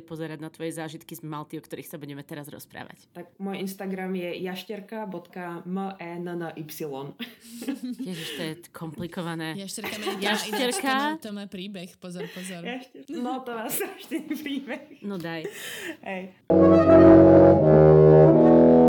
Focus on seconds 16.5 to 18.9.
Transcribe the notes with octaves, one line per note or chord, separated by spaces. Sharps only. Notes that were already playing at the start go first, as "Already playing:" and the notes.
Already playing: F#2 E3
C#5
E5
F#2 C#3 E3 D#5
E5
D#5
E4
D#4
D#2 D#3 G#3
A3
C#4
D#4
E2 B2 E4
F#4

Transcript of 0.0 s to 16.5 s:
pozerať na tvoje zážitky z Malty, o ktorých sa budeme teraz rozprávať. Tak môj Instagram je jašterka.menny. Ježiš, to je komplikované. Jašterka, jašterka. To, má, to má príbeh, pozor, pozor. Jašterka. No to má strašný príbeh. No daj. Hej.